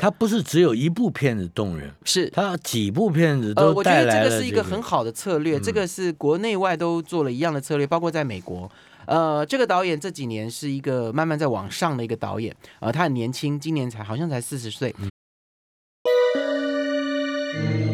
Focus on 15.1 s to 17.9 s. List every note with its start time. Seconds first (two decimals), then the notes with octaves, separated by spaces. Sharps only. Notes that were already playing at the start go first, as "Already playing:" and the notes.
16.05 B4 D5 D#5 F#6 A#6 B6
16.35 C#4
17.50 A2 D#3 C7